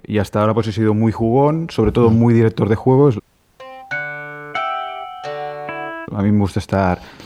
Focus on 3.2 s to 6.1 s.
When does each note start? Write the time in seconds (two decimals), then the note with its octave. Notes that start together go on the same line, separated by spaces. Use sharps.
3.60 C4
3.91 D3 F#6 C#7
4.55 G4 E5 F#5 G5 E6
5.24 D3 F#4
5.69 E4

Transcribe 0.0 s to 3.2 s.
Y hasta ahora pues he sido muy jugón, sobre todo mm. muy director de juegos.